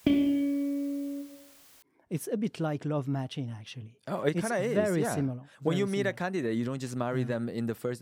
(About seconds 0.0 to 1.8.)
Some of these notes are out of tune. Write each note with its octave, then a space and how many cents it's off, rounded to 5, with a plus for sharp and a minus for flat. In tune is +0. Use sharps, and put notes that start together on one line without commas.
C#4 +30